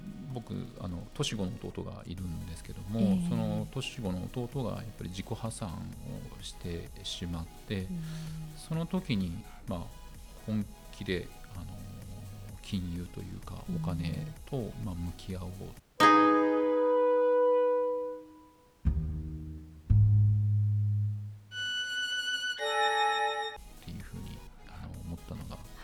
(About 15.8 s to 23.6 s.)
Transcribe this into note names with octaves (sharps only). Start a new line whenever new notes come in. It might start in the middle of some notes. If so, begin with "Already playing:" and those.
D#4 G#4 B4
D#2 D#3
G#2
F#6
A4 D5 G#5 A#6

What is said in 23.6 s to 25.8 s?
ていうふうにあの思ったのが、は